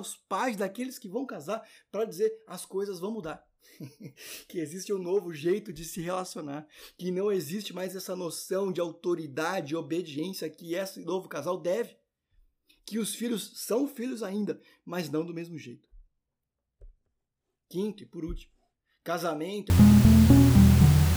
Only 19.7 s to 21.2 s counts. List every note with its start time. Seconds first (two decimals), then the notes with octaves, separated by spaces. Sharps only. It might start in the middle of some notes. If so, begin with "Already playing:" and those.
Already playing: F2
19.78 B2 G#3
20.04 E2 A3
20.29 B2 C#4
20.55 E2 G3
20.80 D3 F#3